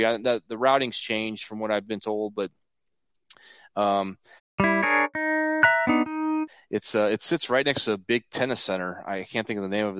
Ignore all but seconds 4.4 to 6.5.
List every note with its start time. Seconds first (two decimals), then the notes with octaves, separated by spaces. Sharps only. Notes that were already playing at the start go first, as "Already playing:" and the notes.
4.60 G3 E4
4.83 D4 G#4 A#4 C#5
5.15 D#4
5.63 E5 A#5 F#6
5.87 B3 D4 D#4
6.06 D#4